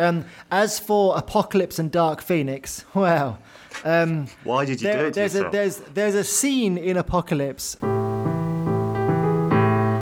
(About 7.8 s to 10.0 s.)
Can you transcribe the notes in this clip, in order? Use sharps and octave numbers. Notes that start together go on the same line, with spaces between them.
A2 G4
E3
A2 G4
G4
E3
G#4
A2 G4